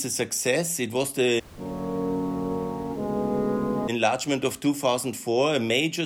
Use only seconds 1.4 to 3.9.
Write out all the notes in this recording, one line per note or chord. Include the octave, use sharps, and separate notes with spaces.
F#2 D3 F#3 A#3 C#4
D2 C#3 E3 G#3 B3